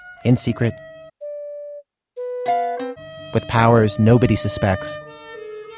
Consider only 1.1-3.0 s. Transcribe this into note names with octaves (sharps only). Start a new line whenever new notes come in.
D5
B4
B3 F5
C4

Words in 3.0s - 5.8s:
with powers nobody suspects.